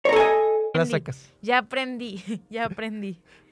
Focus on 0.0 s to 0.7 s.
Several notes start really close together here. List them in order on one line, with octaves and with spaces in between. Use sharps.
C#5 A#5 A4 G#5 D#5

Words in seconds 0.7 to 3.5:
las sacas. Ya aprendí, ya aprendí.